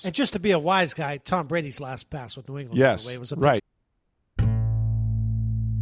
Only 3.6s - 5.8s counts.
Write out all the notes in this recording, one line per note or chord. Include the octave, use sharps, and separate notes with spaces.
A1 A2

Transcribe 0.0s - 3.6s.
And just to be a wise guy, Tom Brady's last pass with New England, yes, way, was a right.